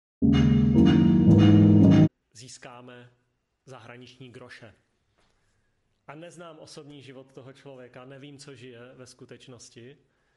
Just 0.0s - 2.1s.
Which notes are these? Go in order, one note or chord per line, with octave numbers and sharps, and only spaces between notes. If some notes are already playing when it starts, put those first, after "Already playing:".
D#2 C#3 G#3
F#2 D#3 A#3 E4 A#4
G#2 E3 G#3 D#4 A#4
D#3 F#3 C#4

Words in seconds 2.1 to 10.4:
získáme zahraniční groše. A neznám osobní život toho člověka, nevím, co žije ve skutečnosti,